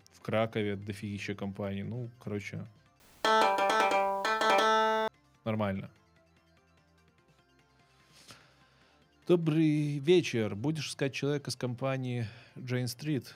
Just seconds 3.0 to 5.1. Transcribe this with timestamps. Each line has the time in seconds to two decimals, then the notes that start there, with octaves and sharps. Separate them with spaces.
3.25 A3
3.41 G3
3.58 G3
3.70 A3
3.80 G3
3.91 G3
4.25 A3
4.41 A3
4.50 G3
4.58 A3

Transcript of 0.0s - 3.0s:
В Кракове дофигища компаний. Ну, короче,